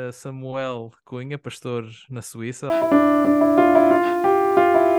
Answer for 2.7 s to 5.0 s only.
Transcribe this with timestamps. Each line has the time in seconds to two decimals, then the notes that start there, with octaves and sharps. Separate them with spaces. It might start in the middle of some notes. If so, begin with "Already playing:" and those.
Already playing: E4
2.82 E4
2.92 D4
3.25 D4
3.41 E4
3.58 F4
3.75 E4
3.91 F4
4.24 G4
4.57 F4
4.74 E4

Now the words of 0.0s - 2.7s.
Samuel Cunha, pastor na Suíça.